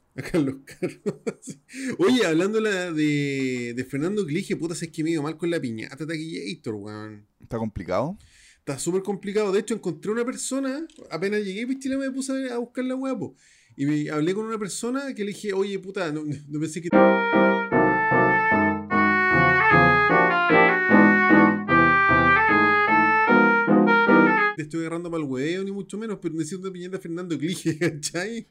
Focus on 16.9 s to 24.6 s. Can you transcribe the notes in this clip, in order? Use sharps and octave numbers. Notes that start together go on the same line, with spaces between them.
G3 C4 E4 G4 A#4
G3 C4 E4 G4
C2 C3 D#3 F#3 A#3 A4
C2 C3 D#3 F#3 A#3
F#2 D#3 G#3
F#2 D#3 G#3 F#4
E2 C#3 F3
A4
E2 C#3 F3 G#4
F3 A#3 D4 F#4 G4
F4
F3 A#3 D4 E4 G4
F#4
G#2 E3 G#3 B3 D4
G#2 E3 G#3 B3 D4
E2 C3 E3 G4
E2 C3 E3
A4
G#2 E3 A3 G#4
G#2 E3 A3 A4
F3 G#3 B3 D#4 F#4 A#4
F3 G#3 B3 D#4 F#4
A#4
E3 G3 B3 D#4 G4 A#4
A4
G#4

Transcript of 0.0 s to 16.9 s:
A Carlos Caro. Sí. Oye, hablando la- de, de Fernando Glige, puta, es que me he ido mal con la piñata Taquillator, weón. ¿Está complicado? Está súper complicado. De hecho, encontré una persona, apenas llegué Pichila me puse a buscar la. Y me hablé con una persona que le dije, oye, puta, no, no pensé que